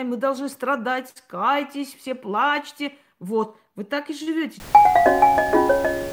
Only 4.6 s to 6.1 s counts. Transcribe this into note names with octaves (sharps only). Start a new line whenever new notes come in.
G#5
F#5
F5
C#4 F#4 C#5 D#5
G#5
D#5
C#4 F4 G#4 D#5
C#5
D#5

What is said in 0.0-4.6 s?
Мы должны страдать. Кайтесь, все плачьте. Вот. Вы так и живете.